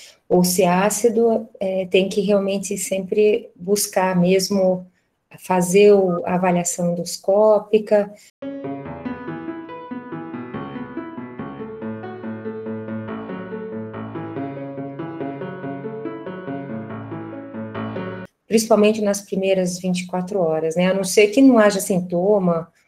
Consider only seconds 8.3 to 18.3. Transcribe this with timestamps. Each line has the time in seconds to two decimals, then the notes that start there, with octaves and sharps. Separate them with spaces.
8.42 C#4
8.64 C#3
8.85 E2
9.05 B3
9.28 E3
9.48 E4
9.69 B4
9.91 B3
10.12 E3
10.33 B2
10.54 C#2
10.75 B3
10.97 E4
11.17 B2
11.39 C#2
11.59 A3
11.82 A2
12.03 F#4
12.23 A2
12.45 A3
12.66 A2
12.88 A2
13.08 A1
13.29 F#3
13.51 A3
13.72 A2
13.94 A1
14.15 E3
14.36 C#3
14.56 C#4
14.77 C#3
14.99 E3
15.20 C#3
15.41 F#3
15.63 C#3
15.84 A3
16.05 E4
16.26 F#3
16.47 C#3
16.69 A2
16.90 A1
17.11 E3
17.32 C#4
17.54 A2
17.75 A1
17.96 F#3